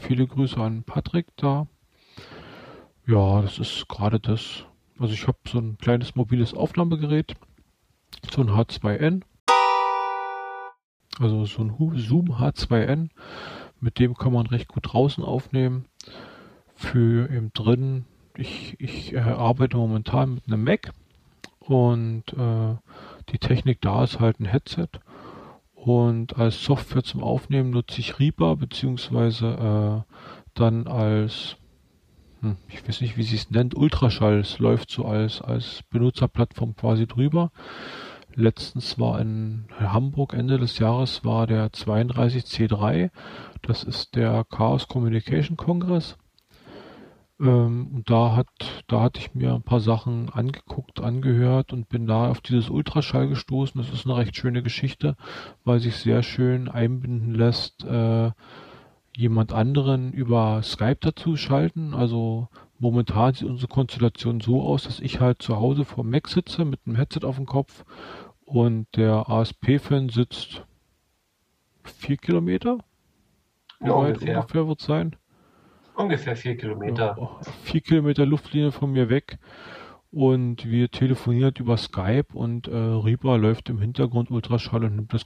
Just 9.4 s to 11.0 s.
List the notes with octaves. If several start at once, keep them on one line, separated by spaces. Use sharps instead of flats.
G4 A#4 B4 D#6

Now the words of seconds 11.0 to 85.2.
also so ein Zoom H2N. Mit dem kann man recht gut draußen aufnehmen. Für eben drin, ich, ich äh, arbeite momentan mit einem Mac und äh, die Technik da ist halt ein Headset. Und als Software zum Aufnehmen nutze ich Reaper, beziehungsweise äh, dann als hm, ich weiß nicht, wie sie es nennt, Ultraschall. Es läuft so als, als Benutzerplattform quasi drüber. Letztens war in Hamburg Ende des Jahres war der 32C3. Das ist der Chaos Communication Congress. Ähm, und da hat, da hatte ich mir ein paar Sachen angeguckt, angehört und bin da auf dieses Ultraschall gestoßen. Das ist eine recht schöne Geschichte, weil sich sehr schön einbinden lässt, äh, jemand anderen über Skype dazu schalten. Also momentan sieht unsere Konstellation so aus, dass ich halt zu Hause vor Mac sitze mit einem Headset auf dem Kopf und der ASP-Fan sitzt vier Kilometer. Wie ja, weit ungefähr, ungefähr wird es sein? Ungefähr vier Kilometer. Ja, vier Kilometer Luftlinie von mir weg. Und wir telefonieren über Skype und äh, Reaper läuft im Hintergrund Ultraschall und nimmt das